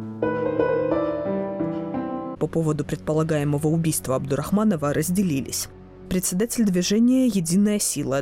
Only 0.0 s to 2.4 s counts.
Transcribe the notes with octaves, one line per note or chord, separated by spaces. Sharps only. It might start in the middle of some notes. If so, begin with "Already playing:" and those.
Already playing: A2
D#3 B4
C5
D#3 B4
C5
E4 D5
G3
E3
C4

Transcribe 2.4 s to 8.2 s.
по поводу предполагаемого убийства Абдурахманова разделились. Председатель движения «Единая сила»